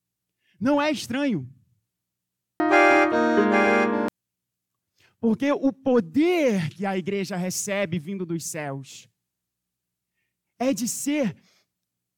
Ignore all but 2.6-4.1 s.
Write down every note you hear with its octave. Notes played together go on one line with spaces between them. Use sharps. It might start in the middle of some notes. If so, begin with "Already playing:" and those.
Already playing: D#4 F4
F4 G4 D5 F5 G#5
D#4
A#3 D#4
G#3
G4 D5 F5 G#5
A#3
D4